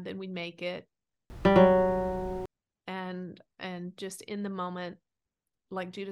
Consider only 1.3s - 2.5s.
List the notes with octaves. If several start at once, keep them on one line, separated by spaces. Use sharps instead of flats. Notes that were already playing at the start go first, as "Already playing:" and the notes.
G3
F#3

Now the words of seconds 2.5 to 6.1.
and and just in the moment, like Judah